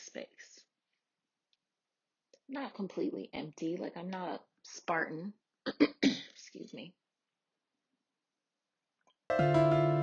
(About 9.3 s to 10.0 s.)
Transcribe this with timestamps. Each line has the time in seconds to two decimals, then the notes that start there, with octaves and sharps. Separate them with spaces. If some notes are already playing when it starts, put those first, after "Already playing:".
Already playing: C5 D5 E5 F5
9.39 D3 F4
9.54 E4
9.71 F4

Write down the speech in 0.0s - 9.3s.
space. Not completely empty, like I'm not a Spartan. Excuse me.